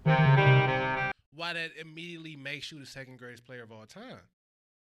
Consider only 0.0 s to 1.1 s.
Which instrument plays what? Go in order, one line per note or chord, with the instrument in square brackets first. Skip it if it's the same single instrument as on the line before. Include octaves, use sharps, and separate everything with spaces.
[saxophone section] C3 [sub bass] D#3
[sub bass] D#3
C#3
[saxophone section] D#3 G3
[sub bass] C3
[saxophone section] C3
G3